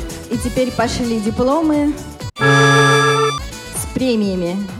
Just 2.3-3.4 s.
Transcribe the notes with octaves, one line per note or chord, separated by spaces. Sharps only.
C#3 A4 D6 G#6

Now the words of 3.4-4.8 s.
с премиями.